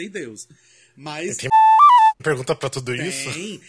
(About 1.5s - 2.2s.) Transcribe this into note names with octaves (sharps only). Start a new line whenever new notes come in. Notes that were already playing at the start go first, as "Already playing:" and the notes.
Already playing: A5
D6
B5
A5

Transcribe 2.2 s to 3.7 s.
pergunta pra tudo isso? tem,